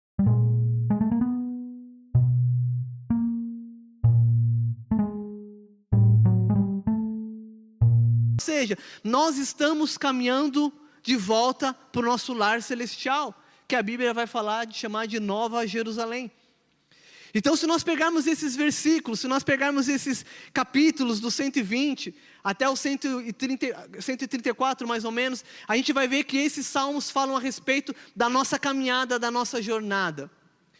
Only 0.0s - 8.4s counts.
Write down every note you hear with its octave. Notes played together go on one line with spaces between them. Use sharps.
G3
A#2 G#3
G#3
A3
A#3
B3
B2
A#3
A#2
A3
G#3
A2 G3
F#3
G#3
G3
A3
A#2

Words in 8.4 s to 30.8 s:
seja, nós estamos caminhando de volta para o nosso lar celestial, que a Bíblia vai falar de chamar de Nova Jerusalém. Então, se nós pegarmos esses versículos, se nós pegarmos esses capítulos do 120 até o 130, 134 mais ou menos, a gente vai ver que esses salmos falam a respeito da nossa caminhada, da nossa jornada.